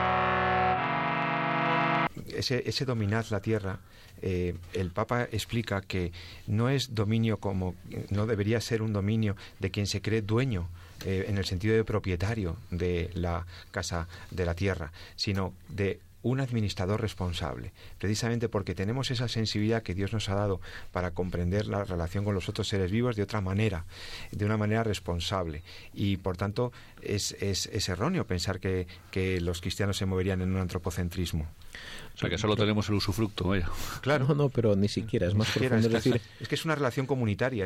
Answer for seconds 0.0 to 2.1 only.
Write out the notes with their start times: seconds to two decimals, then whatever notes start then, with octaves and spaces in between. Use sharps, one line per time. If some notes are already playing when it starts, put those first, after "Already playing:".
Already playing: E2 B2 F#3
0.73 C#3 E3 A#3
1.66 B4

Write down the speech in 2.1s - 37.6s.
ese, ese dominad la tierra eh, el Papa explica que no es dominio como, no debería ser un dominio de quien se cree dueño eh, en el sentido de propietario de la casa de la tierra, sino de un administrador responsable, precisamente porque tenemos esa sensibilidad que Dios nos ha dado para comprender la relación con los otros seres vivos de otra manera, de una manera responsable. Y por tanto es, es, erróneo pensar que, que, los cristianos se moverían en un antropocentrismo. O sea que solo tenemos el usufructo, vaya. Claro. No, no, pero ni siquiera, es más profundo. Es, decir, es que es una relación comunitaria,